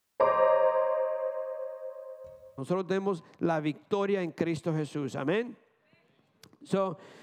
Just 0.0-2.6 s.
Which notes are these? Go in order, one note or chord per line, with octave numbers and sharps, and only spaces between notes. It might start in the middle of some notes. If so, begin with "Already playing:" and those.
C5 C#5 D#5 A#5 C6 D6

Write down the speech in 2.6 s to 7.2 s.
Nosotros tenemos la victoria en Cristo Jesús. Amén. So,